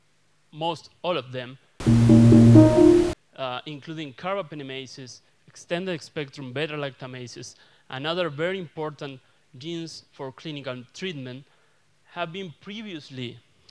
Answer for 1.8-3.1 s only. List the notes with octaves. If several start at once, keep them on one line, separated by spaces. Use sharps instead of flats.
A#2
A#2
A#2
D#4
F4